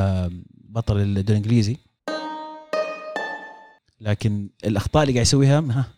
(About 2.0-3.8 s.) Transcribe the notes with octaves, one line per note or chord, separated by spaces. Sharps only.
D#4
D#5
A5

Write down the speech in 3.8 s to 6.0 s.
لكن الأخطاء اللي قاعد يسويها ها.